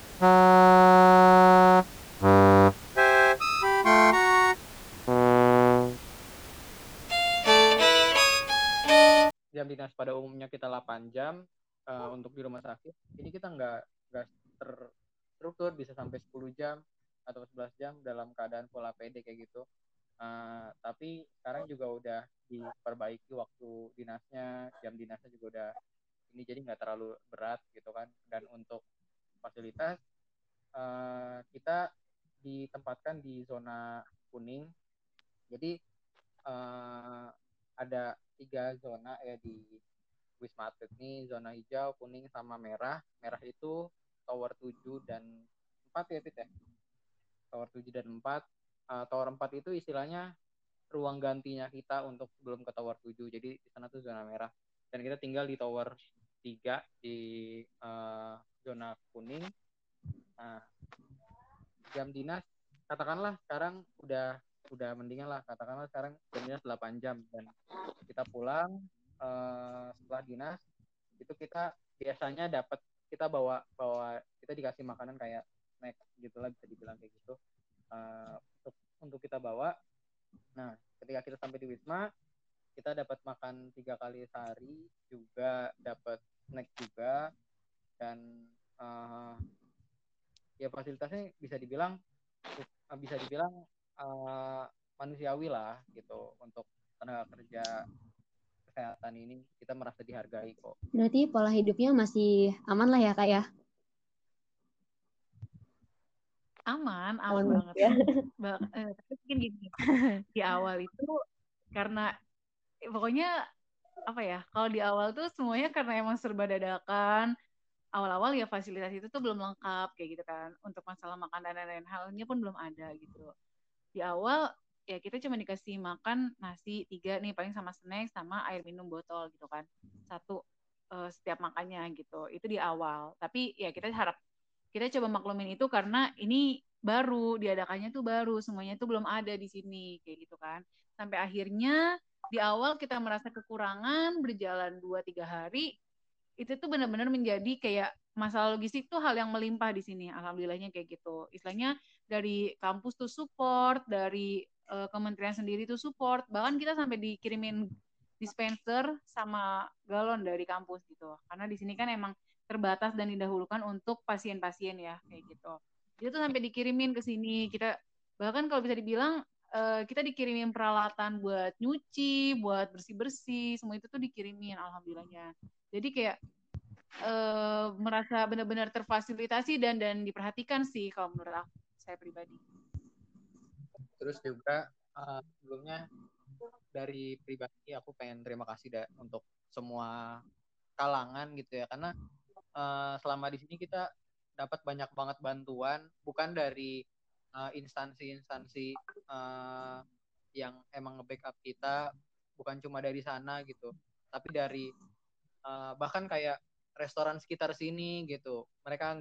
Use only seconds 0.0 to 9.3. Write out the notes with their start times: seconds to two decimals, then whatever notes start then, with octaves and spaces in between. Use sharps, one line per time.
0.22 F#3
2.22 G2
2.97 G4 C5 E5 G#5
3.41 D#6 E6
3.63 G4 B5
3.85 A3 F4 G5 C6 C#6
4.13 F#4 A#5 C#6
5.08 B2
7.09 F5
7.45 A3 D5
7.78 E4 B4
8.14 C#5 D#6
8.47 G#5
8.86 D4 D#5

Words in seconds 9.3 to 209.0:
jam dinas pada umumnya kita 8 jam uh, untuk di rumah sakit ini kita nggak nggak terstruktur bisa sampai 10 jam atau 11 jam dalam keadaan full APD kayak gitu. Uh, tapi sekarang juga udah diperbaiki waktu dinasnya jam dinasnya juga udah ini jadi nggak terlalu berat gitu kan dan untuk fasilitas uh, kita ditempatkan di zona kuning jadi uh, ada tiga zona ya di Wisma Atlet ini zona hijau, kuning sama merah. Merah itu tower 7 dan 4 ya Pit ya. Tower 7 dan 4. Uh, eh, tower 4 itu istilahnya ruang gantinya kita untuk sebelum ke tower 7. Jadi di sana tuh zona merah. Dan kita tinggal di tower 3 di uh, zona kuning. Nah, jam dinas katakanlah sekarang udah udah mendingan lah. Katakanlah sekarang jamnya 8 jam dan kita pulang uh, setelah dinas itu kita biasanya dapat kita bawa bawa kita dikasih makanan kayak snack gitulah bisa dibilang kayak gitu. Uh, untuk untuk kita bawa. Nah ketika kita sampai di wisma kita dapat makan tiga kali sehari juga dapat snack juga dan uh, ya fasilitasnya bisa dibilang bisa dibilang uh, manusiawi lah gitu untuk tenaga kerja kesehatan ini kita merasa dihargai kok. Berarti pola hidupnya masih aman lah ya kak ya? Aman, aman, aman banget. Ya. Eh, tapi mungkin gini, di awal itu karena pokoknya apa ya? Kalau di awal tuh semuanya karena emang serba dadakan. Awal-awal ya fasilitas itu tuh belum lengkap kayak gitu kan. Untuk masalah makanan dan lain halnya pun belum ada gitu di awal ya kita cuma dikasih makan nasi tiga nih paling sama snack sama air minum botol gitu kan satu uh, setiap makannya gitu itu di awal tapi ya kita harap kita coba maklumin itu karena ini baru diadakannya tuh baru semuanya tuh belum ada di sini kayak gitu kan sampai akhirnya di awal kita merasa kekurangan berjalan dua tiga hari itu tuh benar-benar menjadi kayak masalah logistik tuh hal yang melimpah di sini. Alhamdulillahnya kayak gitu. Istilahnya dari kampus tuh support dari uh, kementerian sendiri tuh support. Bahkan kita sampai dikirimin dispenser sama galon dari kampus gitu. Karena di sini kan emang terbatas dan didahulukan untuk pasien-pasien ya kayak gitu. Itu tuh sampai dikirimin ke sini. Kita bahkan kalau bisa dibilang uh, kita dikirimin peralatan buat nyuci buat bersih-bersih semua itu tuh dikirimin alhamdulillahnya jadi kayak uh, merasa benar-benar terfasilitasi dan dan diperhatikan sih kalau menurut aku saya pribadi. Terus juga uh, sebelumnya dari pribadi aku pengen terima kasih da, untuk semua kalangan gitu ya karena uh, selama di sini kita dapat banyak banget bantuan bukan dari instansi-instansi uh, yang emang nge-backup kita bukan cuma dari sana gitu tapi dari uh, bahkan kayak restoran sekitar sini gitu. Mereka